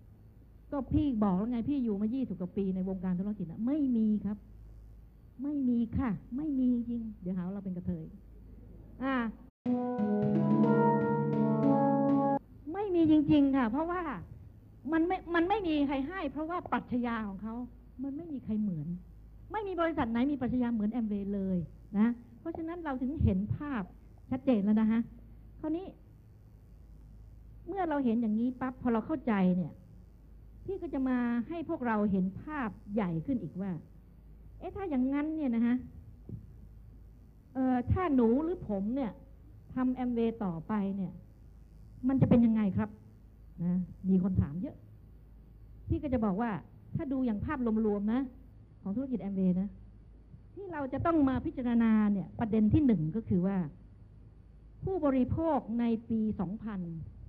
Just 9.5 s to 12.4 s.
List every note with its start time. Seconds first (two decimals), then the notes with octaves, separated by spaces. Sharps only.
9.66 B3
9.98 G#3
10.22 D3
10.35 E4
10.51 A3
10.63 A#4
11.01 D3
11.33 A3
11.63 C#4
12.09 C#4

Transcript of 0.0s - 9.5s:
ก็พี่บอกแล้วไงพี่อยู่มายี่สิบกว่าปีในวงการธุรกิจนะไม่มีครับไม่มีค่ะ ไม่มีจริง เดี๋ยวหาว่าเราเป็นกระเทยอ่า